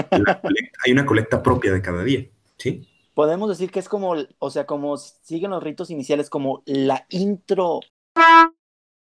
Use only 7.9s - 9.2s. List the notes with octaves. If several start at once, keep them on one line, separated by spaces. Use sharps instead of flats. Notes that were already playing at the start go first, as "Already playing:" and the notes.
E4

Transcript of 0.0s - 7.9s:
hay una colecta propia de cada día, ¿sí? Podemos decir que es como, o sea, como siguen los ritos iniciales, como la intro